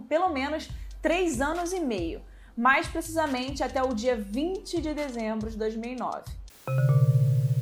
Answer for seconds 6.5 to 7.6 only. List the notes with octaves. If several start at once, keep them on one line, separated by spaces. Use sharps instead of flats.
C3
D3
A#2